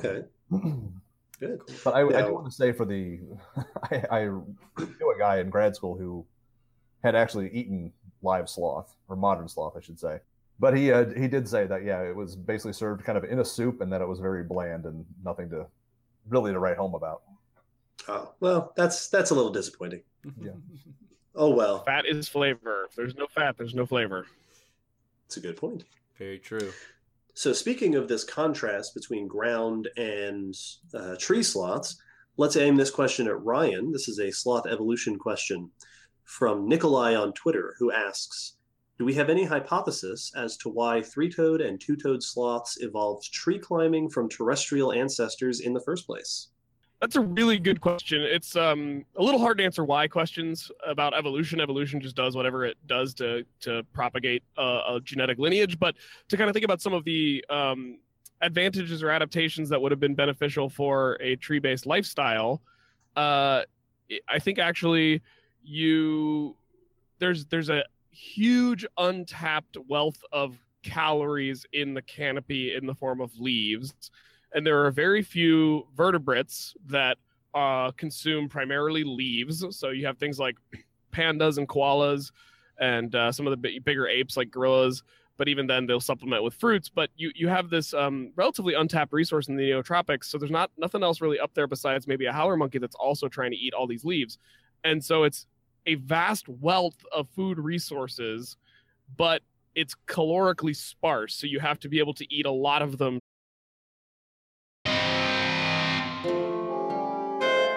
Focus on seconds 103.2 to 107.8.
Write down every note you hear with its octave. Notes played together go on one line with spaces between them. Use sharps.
C4 D#5
F3 A3
C#4 G4
G3
G#3 A3 F4 A4 C5 F#5 G#5